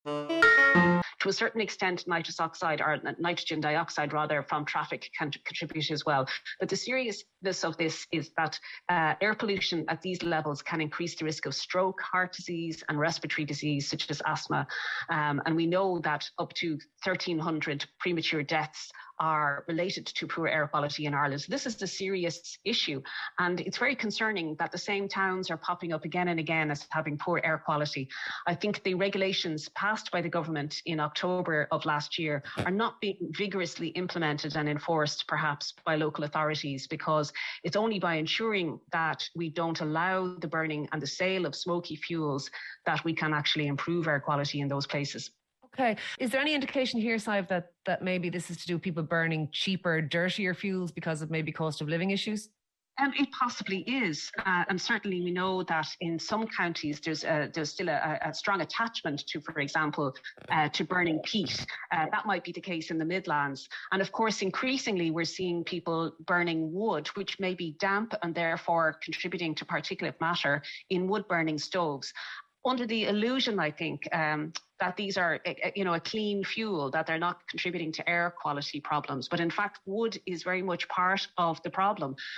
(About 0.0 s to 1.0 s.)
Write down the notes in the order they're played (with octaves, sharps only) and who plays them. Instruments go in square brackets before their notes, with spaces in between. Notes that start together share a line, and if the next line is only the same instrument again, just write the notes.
[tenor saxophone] D3
E4
[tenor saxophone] A4 [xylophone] F6 [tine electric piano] A#6
[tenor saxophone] C#4
[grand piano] F3 [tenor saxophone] C5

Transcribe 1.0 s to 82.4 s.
To a certain extent, nitrous oxide or nitrogen dioxide, rather, from traffic can contribute as well. But the seriousness of this is that uh, air pollution at these levels can increase the risk of stroke, heart disease, and respiratory disease, such as asthma. Um, and we know that up to 1,300 premature deaths are related to poor air quality in Ireland. So this is a serious issue. And it's very concerning that the same towns are popping up again and again as having poor air quality. I think the regulations passed by the government in October of last year are not being vigorously implemented and enforced, perhaps by local authorities, because it's only by ensuring that we don't allow the burning and the sale of smoky fuels that we can actually improve air quality in those places. Okay. Is there any indication here, Sadhbh, that, that maybe this is to do with people burning cheaper, dirtier fuels because of maybe cost of living issues? Um, it possibly is, uh, and certainly we know that in some counties there's a, there's still a, a, strong attachment to, for example, uh, to burning peat. Uh, that might be the case in the Midlands, and of course, increasingly we're seeing people burning wood, which may be damp and therefore contributing to particulate matter in wood burning stoves under the illusion, I think, um, that these are, eh, eh, you know, a clean fuel, that they're not contributing to air quality problems. But in fact, wood is very much part of the problem.